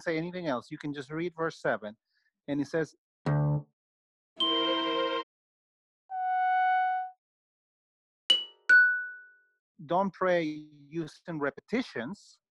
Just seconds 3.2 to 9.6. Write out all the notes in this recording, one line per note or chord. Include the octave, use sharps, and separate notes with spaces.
D2
E4 A#4 C5 C6 G7
F#5
F#7
F#6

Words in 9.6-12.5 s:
don't pray using repetitions.